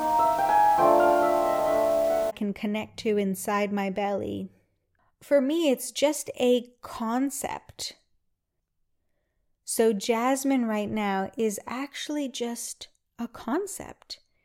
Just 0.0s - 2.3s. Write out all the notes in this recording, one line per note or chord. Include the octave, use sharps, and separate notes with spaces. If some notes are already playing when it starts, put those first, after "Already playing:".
Already playing: A#3 D#4
E5
G5
G#5
F3 A3 D4 F4 G5
F5
E5
D#5
D#5
A3 D4 F4 E5
F#5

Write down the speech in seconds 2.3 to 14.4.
can connect to inside my belly, for me, it's just a concept. So, Jasmine right now is actually just a concept.